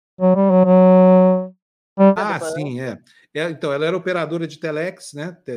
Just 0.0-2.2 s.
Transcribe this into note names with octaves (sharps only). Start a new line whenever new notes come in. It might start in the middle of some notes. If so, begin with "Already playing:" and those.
F#3
G3
F#3
F#3
G3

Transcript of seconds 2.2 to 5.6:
Ah, sim, é. é. Então, ela era operadora de Telex, né?